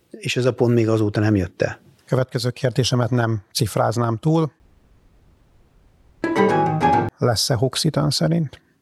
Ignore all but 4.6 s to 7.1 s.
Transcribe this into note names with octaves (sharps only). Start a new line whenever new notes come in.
E4
A2 G3 D#4 A4 B5
A2 D#3 E3 F#4 G#5
D#3
E2 C#3 F3 D4 G4 G#5
A2 C3 D#3 F3